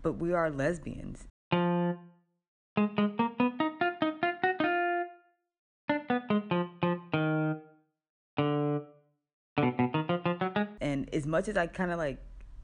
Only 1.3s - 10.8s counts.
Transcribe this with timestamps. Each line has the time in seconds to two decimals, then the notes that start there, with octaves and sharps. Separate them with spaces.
1.52 F3
2.77 G#3
2.98 G#3
3.19 A#3
3.40 B3
3.60 D#4
3.81 F4
4.02 D#4
4.23 F4
4.44 F#4
4.60 D#4
4.64 F4
5.89 D4
6.10 B3
6.30 G#3
6.51 F3
6.83 F3
7.14 D#3
8.38 D3
9.58 D3
9.63 B2
9.79 B2
9.94 D#3
10.09 F3
10.26 F3
10.41 F#3
10.56 G#3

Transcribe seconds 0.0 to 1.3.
but we are lesbians.